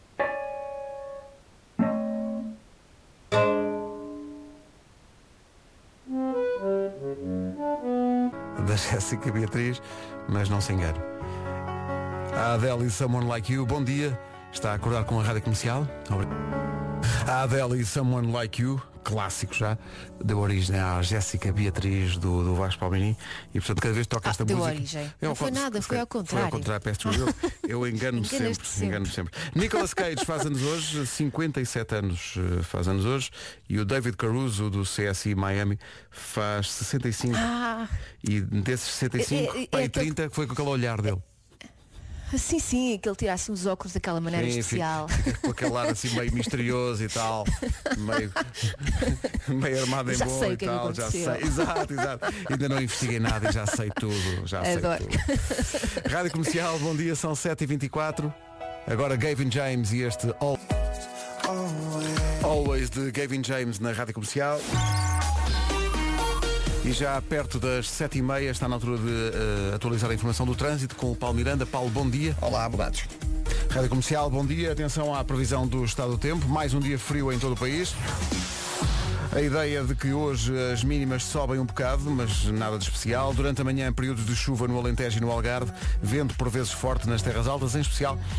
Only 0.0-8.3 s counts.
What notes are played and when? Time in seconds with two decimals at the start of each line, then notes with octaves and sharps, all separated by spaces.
0.20 C#5 D5 G#5
1.79 A3 C4 C#5 D#5
3.32 G#3 D4
6.08 C4
6.32 B4
6.57 G3
6.97 C#3
7.14 F#2
7.54 D4
7.79 B3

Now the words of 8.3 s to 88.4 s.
da Jéssica Beatriz, mas não se engane. A Adele e Someone Like You, bom dia. Está a acordar com a rádio comercial. Obrigado. A Adele e Someone Like You, clássico já, deu origem à Jéssica Beatriz do, do Vasco Palmeirim e portanto cada vez toca Ah, esta deu música. origem. Eu Não foi nada, foi ao Foi ao contrário. contrário, peço. Eu, eu engano-me sempre, sempre. engano-me sempre. Nicolas Cage faz anos hoje, 57 anos eh, faz anos hoje, e o David Caruso do CSI Miami faz 65. Ah, E desses 65, É- é- é pai, aquele- 30 foi com aquele olhar dele. Sim, sim, que ele tirasse os óculos daquela maneira Sim, especial. fica com aquele ar assim meio misterioso e tal, meio, meio armado em Já bom sei e que é tal, já sei, exato, exato. Ainda não investiguei nada e já sei tudo, já Adoro. sei tudo. Rádio Comercial, bom dia, são 7h24. Agora Gavin James e este All... Always de Gavin James na Rádio Comercial. E já perto das 7h30 está na altura de eh, atualizar a informação do trânsito com o Paulo Miranda. Paulo, bom dia. Olá, abogados. Rádio Comercial, bom dia. Atenção à previsão do estado do tempo. Mais um dia frio em todo o país. A ideia de que hoje as mínimas sobem um bocado, mas nada de especial. Durante a manhã, períodos de chuva no Alentejo e no Algarve, vento por vezes forte nas terras altas, em especial